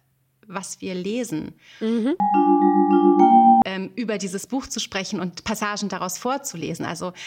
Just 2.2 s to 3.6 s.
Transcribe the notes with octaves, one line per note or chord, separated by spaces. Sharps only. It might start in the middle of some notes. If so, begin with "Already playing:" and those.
Already playing: G3 G#5
D4 F4
G3
D4 F4
A#3 G5